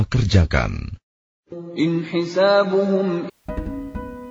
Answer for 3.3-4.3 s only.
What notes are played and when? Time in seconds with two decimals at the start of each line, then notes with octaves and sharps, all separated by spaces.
3.48 C#4 B4 D#5
3.57 D#4
3.66 C#4
3.95 B3 B4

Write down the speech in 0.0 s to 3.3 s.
kerjakan. إن حسابهم